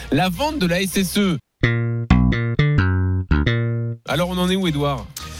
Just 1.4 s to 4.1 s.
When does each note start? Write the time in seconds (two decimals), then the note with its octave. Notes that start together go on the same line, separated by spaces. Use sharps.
1.63 A#2
2.10 B1
2.32 A#2
2.59 D3
2.78 F#2
3.31 D2
3.46 A#2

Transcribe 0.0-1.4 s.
La vente de la SSE.